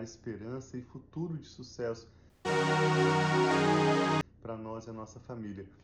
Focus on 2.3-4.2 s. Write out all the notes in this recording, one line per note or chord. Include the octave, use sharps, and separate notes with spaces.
F#2 D#3 F#4 A#4
F#4
F#2 D#3 D#4 G#4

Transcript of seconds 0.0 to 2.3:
esperança e futuro de sucesso